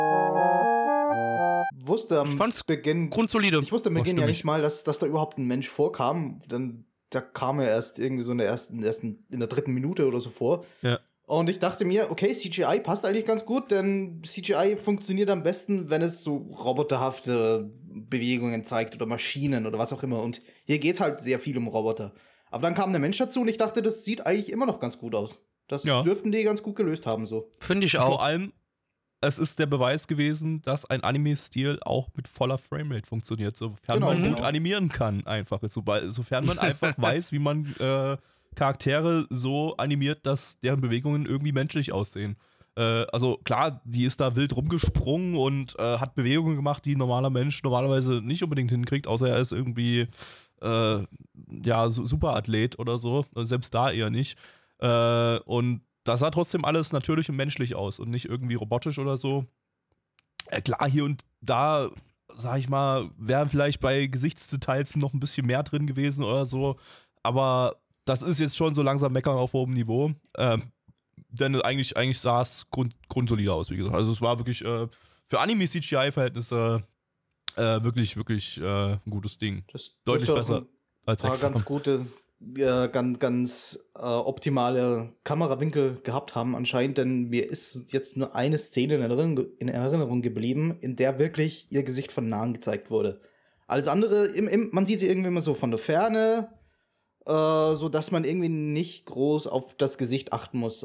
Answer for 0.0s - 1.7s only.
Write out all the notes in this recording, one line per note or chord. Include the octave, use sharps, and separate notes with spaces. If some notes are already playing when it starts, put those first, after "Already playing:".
Already playing: D#3 G#5
F#3
F3 G#5
A#3
D4
A#2 G5
F3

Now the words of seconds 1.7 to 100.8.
Ich wusste am Ich fand's Beginn, Grundsolide. ich wusste am Beginn ja nicht mal, dass, dass da überhaupt ein Mensch vorkam. Dann, da kam er erst irgendwie so in der ersten, in der ersten, in der dritten Minute oder so vor. Ja. Und ich dachte mir, okay, CGI passt eigentlich ganz gut, denn CGI funktioniert am besten, wenn es so roboterhafte Bewegungen zeigt oder Maschinen oder was auch immer. Und hier geht's halt sehr viel um Roboter. Aber dann kam der Mensch dazu und ich dachte, das sieht eigentlich immer noch ganz gut aus. Das Ja. dürften die ganz gut gelöst haben, so. Finde ich Vor auch. allem, es ist der Beweis gewesen, dass ein Anime-Stil auch mit voller Framerate funktioniert, sofern Genau, man gut genau. animieren kann, einfach. Sobald- Sofern man einfach weiß, wie man äh, Charaktere so animiert, dass deren Bewegungen irgendwie menschlich aussehen. Äh, also klar, die ist da wild rumgesprungen und äh, hat Bewegungen gemacht, die ein normaler Mensch normalerweise nicht unbedingt hinkriegt, außer er ist irgendwie äh, ja, su- Superathlet oder so. Selbst da eher nicht. Äh, und das sah trotzdem alles natürlich und menschlich aus und nicht irgendwie robotisch oder so. Äh, klar, hier und da, sag ich mal, wären vielleicht bei Gesichtsdetails noch ein bisschen mehr drin gewesen oder so. Aber das ist jetzt schon so langsam meckern auf hohem Niveau. Ähm, denn eigentlich, eigentlich sah es grund, grundsolide aus, wie gesagt. Also es war wirklich äh, für Anime-CGI-Verhältnisse äh, wirklich, wirklich äh, ein gutes Ding. Das Deutlich besser ein als paar Hexer. ganz gute, äh, ganz, ganz äh, optimale Kamerawinkel gehabt haben anscheinend, denn mir ist jetzt nur eine Szene in Erinnerung, in Erinnerung geblieben, in der wirklich ihr Gesicht von nahen gezeigt wurde. Alles andere, im, im, man sieht sie irgendwie immer so von der Ferne, äh, so dass man irgendwie nicht groß auf das Gesicht achten muss.